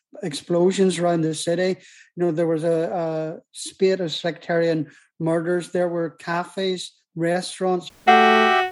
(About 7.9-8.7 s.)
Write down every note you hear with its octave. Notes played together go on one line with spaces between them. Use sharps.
A3 F#4 G4 E5 F#5 G5